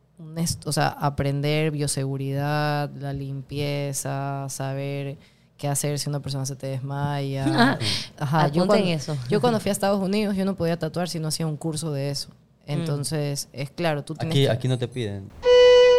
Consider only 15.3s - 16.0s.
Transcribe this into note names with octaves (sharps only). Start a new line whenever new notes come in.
B4